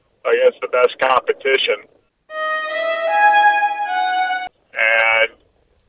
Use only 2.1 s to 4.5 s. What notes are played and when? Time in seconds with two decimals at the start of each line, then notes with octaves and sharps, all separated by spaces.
2.32 D#5
2.71 E5
3.10 G#5
3.87 F#5